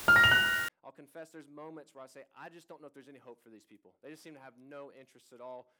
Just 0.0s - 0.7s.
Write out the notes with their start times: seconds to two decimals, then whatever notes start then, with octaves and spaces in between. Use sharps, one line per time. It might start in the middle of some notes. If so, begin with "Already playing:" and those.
0.08 F6
0.16 A#6
0.24 F7
0.31 F#6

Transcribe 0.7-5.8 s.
I'll confess there's moments where I say, I just don't know if there's any hope for these people. They just seem to have no interest at all.